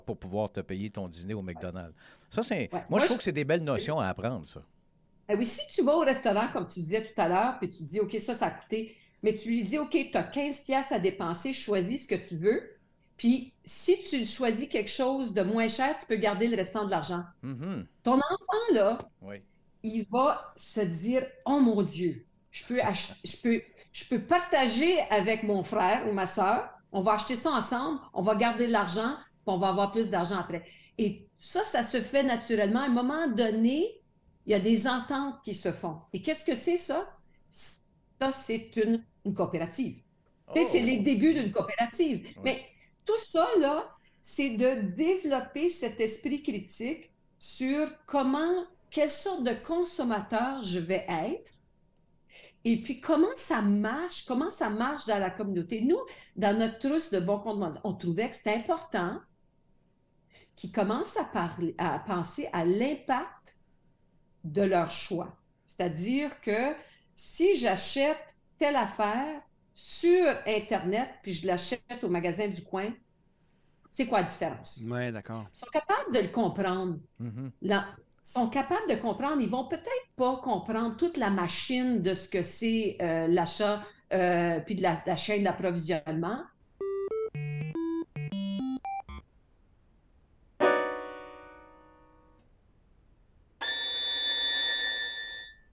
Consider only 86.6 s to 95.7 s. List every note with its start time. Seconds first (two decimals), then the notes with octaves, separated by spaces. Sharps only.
86.81 G4
87.11 A4
87.35 D3
87.61 D#3
87.75 E4
88.16 D3
88.32 G3
88.59 C4
88.85 G5
89.09 C#2
90.60 D4 D#4 F#4 B4 C#5 D5
93.62 A6 A#6